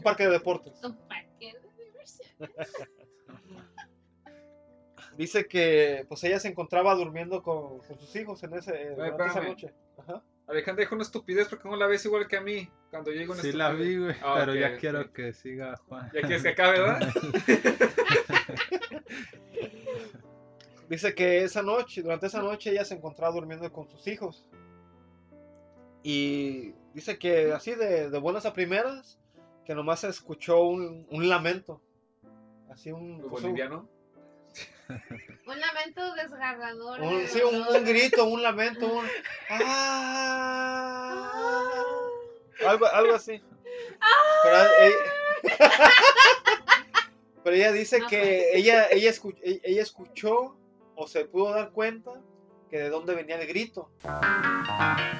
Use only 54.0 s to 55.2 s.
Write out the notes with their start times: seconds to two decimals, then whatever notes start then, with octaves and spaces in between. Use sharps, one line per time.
54.05 D2 D3
54.23 G3 G#3 C4 D4
54.44 F#3 A#3 C#4
54.65 G#2 A#5
54.79 G#2 D#3 D4 G#5
54.97 F4 A#4 C#5 D#5 F#5